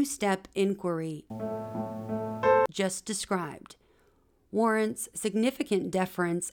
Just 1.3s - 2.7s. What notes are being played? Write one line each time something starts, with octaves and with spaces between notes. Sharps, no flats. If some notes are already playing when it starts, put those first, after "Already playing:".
Already playing: A2
A3
A2
A3
A4 C5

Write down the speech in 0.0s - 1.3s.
step inquiry